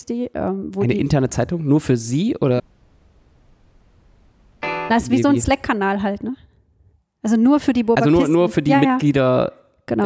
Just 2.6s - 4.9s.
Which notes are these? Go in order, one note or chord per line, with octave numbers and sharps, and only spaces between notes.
E3 D4 F#4 G#4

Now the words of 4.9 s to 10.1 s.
na, ist wie so ein Slack-Kanal halt, ne? Also nur für die Also Bourbakisten. nur, nur für die ja, Mitglieder, genau.